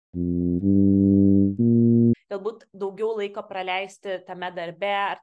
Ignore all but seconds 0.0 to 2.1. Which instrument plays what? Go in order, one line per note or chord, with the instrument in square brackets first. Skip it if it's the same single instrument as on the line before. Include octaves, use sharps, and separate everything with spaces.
[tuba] F2
G2
A#2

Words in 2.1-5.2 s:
galbūt daugiau laiko praleisti tame darbe ar